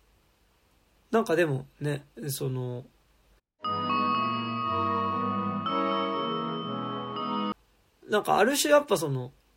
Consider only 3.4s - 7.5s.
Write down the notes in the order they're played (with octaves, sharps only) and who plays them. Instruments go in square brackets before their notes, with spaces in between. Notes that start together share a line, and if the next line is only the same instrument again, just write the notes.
[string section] G2 E3 G#3 B3 D#4 [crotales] D#6
[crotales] C#6
[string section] A#2 A#3 E4 [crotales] D#6
[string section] G2 G3 A#3 E4 A#4
G#2 E3 G3 B3
[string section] G3 C#4 E4 A#4 C#5 [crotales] E6
[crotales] E6
[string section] C#3 E3 A#3
E2 B2 G#3 C#4
[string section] G#3 B3 D#4 [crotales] D#6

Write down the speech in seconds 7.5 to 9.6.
なんかある種やっぱその、